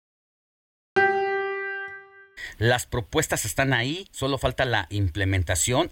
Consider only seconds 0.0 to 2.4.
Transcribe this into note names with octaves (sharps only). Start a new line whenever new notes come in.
G4